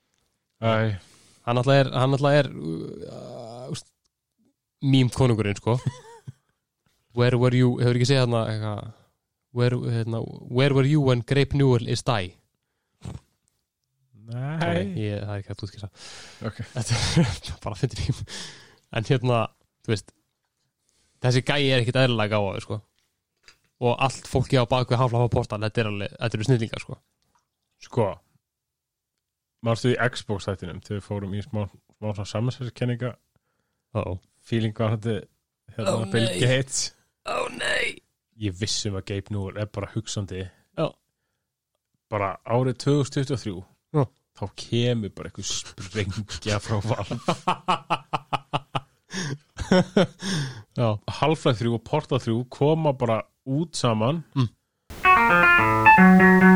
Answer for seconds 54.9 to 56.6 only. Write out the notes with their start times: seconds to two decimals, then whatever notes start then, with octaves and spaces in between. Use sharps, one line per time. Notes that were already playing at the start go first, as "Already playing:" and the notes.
55.05 F#4
55.17 A#3
55.30 F3
55.43 F4
55.59 A2
55.86 A5
55.98 F#3
56.20 F#3
56.41 F#3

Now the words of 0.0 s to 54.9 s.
Hann alltaf er Hann alltaf er uh, uh, Mím konungurinn, sko. Where were you Hefur ekki segið þarna eitthvað? Where, hérna, where were you when Gabe Newell is die Nei. Ég, það er ekki að útskýra. Ok. Þetta er bara að finna mím En hérna, þú veist Þessi gæi er ekkit eðlilega gáfaður, sko. Og allt fólki á bakvið Half-Life Portal Þetta er alveg, þetta eru snillingar, sko. Sko Mástu í Xbox þættinum þegar við fórum í smá, smá samansverðskenninga Ó, ó feeling var þetta hérna Bill nei. Gates? Ó, nei. Ég vissum að Gabe Newell er bara hugsandi. Já. Bara árið 2023 Já. Þá kemur bara eitthvað sprengja frá Valve Half-Life 3 og Portal 3 koma bara út saman Mm.